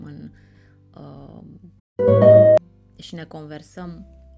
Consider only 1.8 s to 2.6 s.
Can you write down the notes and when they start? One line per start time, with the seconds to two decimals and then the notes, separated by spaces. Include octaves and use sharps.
1.99 B4
2.07 A2 C#5
2.21 A2 D#5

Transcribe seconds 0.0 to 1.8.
în, uh,